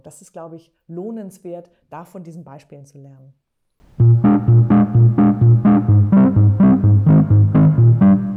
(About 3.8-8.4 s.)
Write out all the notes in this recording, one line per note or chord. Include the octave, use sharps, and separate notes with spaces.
A#2
G#3 D4
A#2
G#3 D4
A#2
G#3 D4
A#2
G#3 D4
G#2
G3 C4
G#2
G3 C4
G#2
D#3 G#3 C4
G#2
D#3 G#3 C4
A#2
G3 D4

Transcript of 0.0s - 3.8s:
Das ist, glaube ich, lohnenswert, da von diesen Beispielen zu lernen.